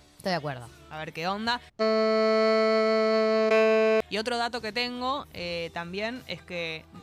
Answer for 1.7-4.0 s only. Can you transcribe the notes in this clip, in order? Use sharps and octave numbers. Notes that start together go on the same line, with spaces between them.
A3
A3